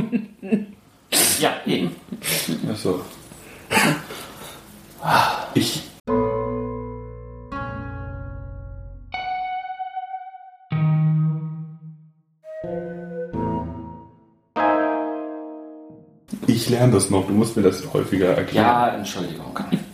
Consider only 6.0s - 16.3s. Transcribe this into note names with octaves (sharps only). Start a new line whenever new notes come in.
A#1 B3 A4 C#5 C6
F1 A#1 C#4
F#5
D#3
D#5
F3 B4
E2 A2 C3 A#5
A#3 D#4 C5 E5 G#5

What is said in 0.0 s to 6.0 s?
Ja, eben. Achso. Ich,